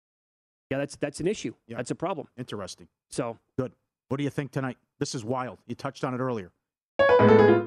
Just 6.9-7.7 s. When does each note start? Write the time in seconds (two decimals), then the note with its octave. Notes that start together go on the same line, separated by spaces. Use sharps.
6.99 C#5
7.09 B4
7.19 A2 G#3 B3 B4
7.28 A4
7.39 G#4
7.48 F4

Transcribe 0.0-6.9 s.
yeah. That's that's an issue. Yeah. That's a problem. Interesting. So Good. What do you think tonight? This is wild. You touched on it earlier.